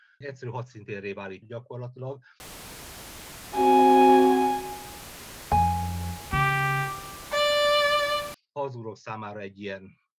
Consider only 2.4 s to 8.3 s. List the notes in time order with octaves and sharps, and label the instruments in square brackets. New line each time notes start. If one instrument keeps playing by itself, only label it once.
[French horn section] C4 F#4 [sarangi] G#5
[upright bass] F2 [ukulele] G#5
[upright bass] C#3 [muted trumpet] G4
[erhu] D5